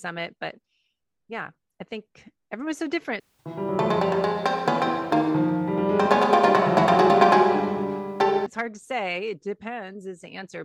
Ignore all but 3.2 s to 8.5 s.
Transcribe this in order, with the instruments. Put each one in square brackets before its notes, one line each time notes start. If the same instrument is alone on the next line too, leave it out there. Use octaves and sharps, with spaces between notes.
[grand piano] E3
G3
F#3
[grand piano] F3 [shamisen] A3
[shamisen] G#3
G3
G3
G#3
C4
[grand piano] E3 [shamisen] B3 C#4
[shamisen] C4
[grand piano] D#3 [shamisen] A#3
[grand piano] F3
G3
G3
G#3
[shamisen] C4
B3 C#4
B3 C#4
F4 G4
[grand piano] G3 [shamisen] D#4 F4
[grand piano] F#3 [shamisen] E4 F#4
[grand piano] F3
[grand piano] E3 [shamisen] E4 F#4
[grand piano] F#3 [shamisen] F4 G4
[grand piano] G3 [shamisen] F#4 G#4
[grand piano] G#3 [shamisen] F4 G4
[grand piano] G3 [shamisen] F4 G4
[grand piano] G3 [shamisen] F#4 G#4
[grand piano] D3
G3
[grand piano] G#3 [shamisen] G4 A4